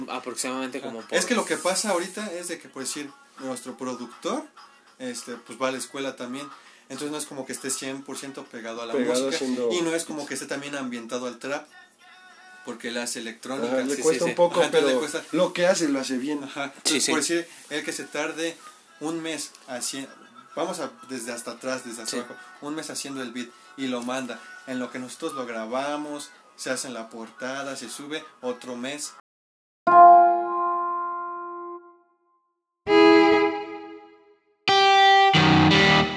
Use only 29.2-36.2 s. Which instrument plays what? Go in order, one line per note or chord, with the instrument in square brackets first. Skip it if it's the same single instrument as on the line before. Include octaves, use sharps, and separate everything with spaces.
[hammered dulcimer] F4 G#5
[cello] E4 G#4
[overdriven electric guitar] G4
F#2 D#3
D#2 G3